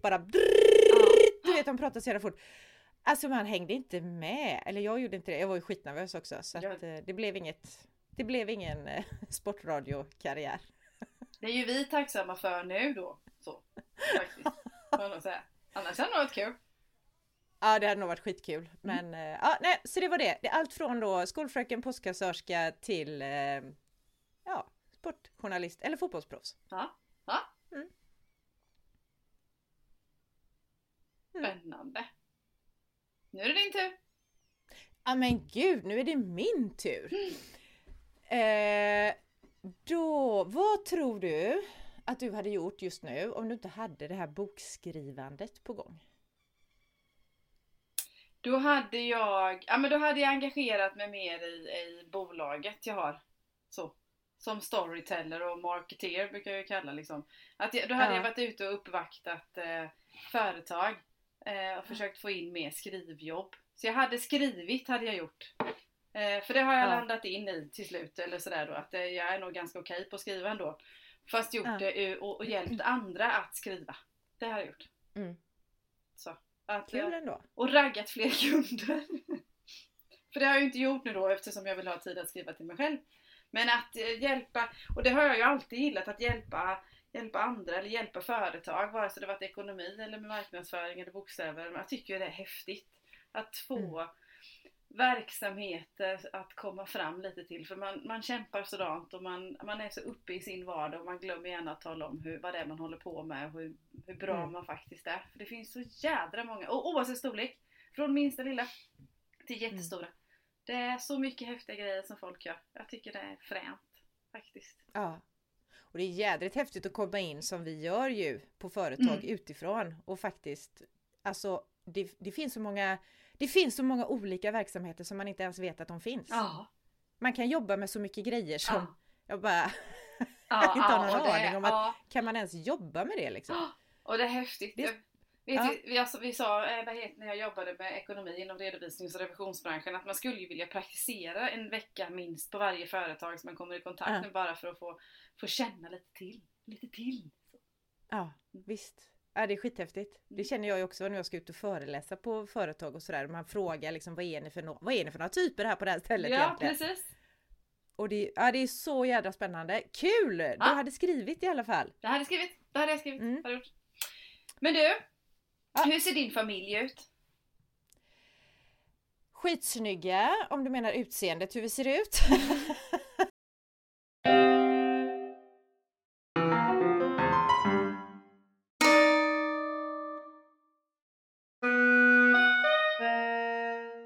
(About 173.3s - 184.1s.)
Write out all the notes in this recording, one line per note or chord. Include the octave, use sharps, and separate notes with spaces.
C4 G4 D#5 F5 F#5
E3
A#3
F#4
F3
C4
E2
C6
B5
G2
D#4 D5
B3
F#5
D#5
A#3